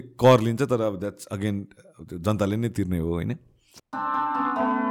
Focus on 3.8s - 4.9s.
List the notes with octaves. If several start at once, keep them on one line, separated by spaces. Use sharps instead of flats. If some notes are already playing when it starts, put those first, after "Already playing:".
C4 D4
C4 D4
B3 C#4
A3 B3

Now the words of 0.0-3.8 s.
कर लिन्छ तर अब द्याट्स अगेन जनताले नै तिर्ने हो होइन?